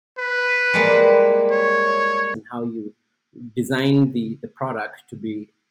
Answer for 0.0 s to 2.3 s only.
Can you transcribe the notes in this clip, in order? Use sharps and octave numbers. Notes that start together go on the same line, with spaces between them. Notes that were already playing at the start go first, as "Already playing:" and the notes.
B4
G3 G#3 A#3
C#5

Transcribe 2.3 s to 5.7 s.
and how you design the, the product to be